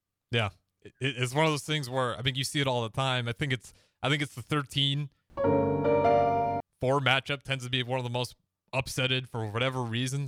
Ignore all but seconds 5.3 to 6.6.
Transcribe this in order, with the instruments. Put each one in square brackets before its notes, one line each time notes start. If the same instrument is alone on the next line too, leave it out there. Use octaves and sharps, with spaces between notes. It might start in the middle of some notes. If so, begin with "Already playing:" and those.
[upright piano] C#5
G2 D3 A3 C#4 A#4
A#4 D5
D5 F5